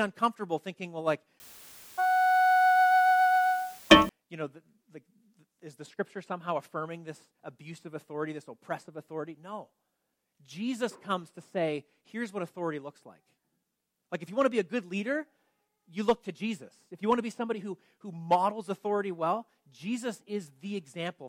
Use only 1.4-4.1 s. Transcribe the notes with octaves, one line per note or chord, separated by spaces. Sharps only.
F#5
A3 D#4 D5